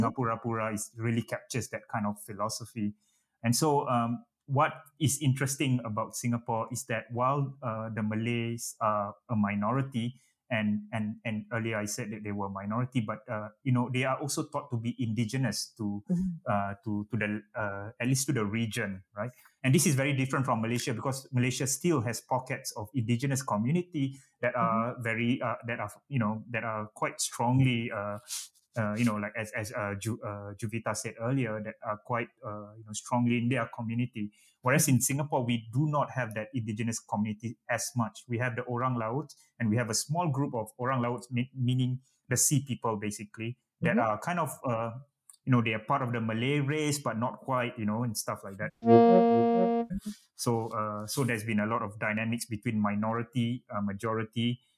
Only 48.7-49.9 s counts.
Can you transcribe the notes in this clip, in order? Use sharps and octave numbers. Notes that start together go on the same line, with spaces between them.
A#2 A#3
F#3
A#2
F#3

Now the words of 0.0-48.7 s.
Singapura Pura is really captures that kind of philosophy. And so um, what is interesting about Singapore is that while uh, the Malays are a minority, and and and earlier I said that they were a minority, but uh, you know they are also thought to be indigenous to mm-hmm. uh, to to the uh, at least to the region, right? And this is very different from Malaysia because Malaysia still has pockets of indigenous community that are mm-hmm. very uh, that are you know that are quite strongly uh, you know, like as as uh, Ju, uh, Juvita said earlier, that are quite uh, you know strongly in their community. Whereas in Singapore, we do not have that indigenous community as much. We have the Orang Laut, and we have a small group of Orang Laut, meaning the sea people, basically, that mm-hmm. are kind of uh, you know they are part of the Malay race, but not quite, you know, and stuff like that.